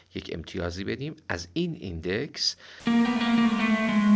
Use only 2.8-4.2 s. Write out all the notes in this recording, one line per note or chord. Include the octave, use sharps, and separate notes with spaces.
A#3
B3
A3
A#3
A#3
A3
G#3
A3
G#3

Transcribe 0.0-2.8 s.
یک امتیازی بدیم. از این index